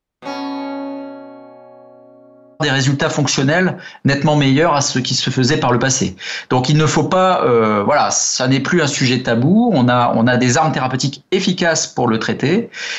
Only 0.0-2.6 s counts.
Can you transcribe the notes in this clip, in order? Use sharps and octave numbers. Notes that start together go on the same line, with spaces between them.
B2 C#4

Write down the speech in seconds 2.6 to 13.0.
des résultats fonctionnels nettement meilleurs à ce qui se faisait par le passé. Donc il ne faut pas, voilà, ça n'est plus un sujet tabou. On a, on a des armes thérapeutiques efficaces pour le traiter